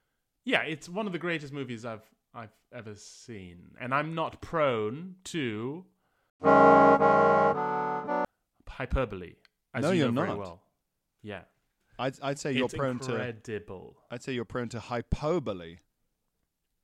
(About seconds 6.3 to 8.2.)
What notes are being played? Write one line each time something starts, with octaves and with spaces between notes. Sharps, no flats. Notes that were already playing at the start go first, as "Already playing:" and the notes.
F#2 D#3 G#3 C#4
F#2 D#3 G#3 C#4
D3 F#3 B3 D4
F#3 B3 D4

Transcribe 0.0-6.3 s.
Yeah, it's one of the greatest movies I've I've ever seen. And I'm not prone to